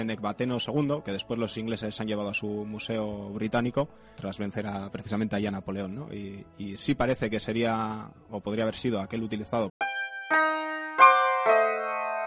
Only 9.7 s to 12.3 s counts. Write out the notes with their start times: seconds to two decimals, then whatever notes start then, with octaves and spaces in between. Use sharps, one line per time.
9.81 G5
10.30 D#4 A#5
10.98 C5 F#5 C6 D6
11.46 A3 D#5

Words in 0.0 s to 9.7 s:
Necbateno II, que después los ingleses han llevado a su museo británico, tras vencer a, precisamente allá a Napoleón, ¿no? Y, y sí parece que sería, o podría haber sido aquel utilizado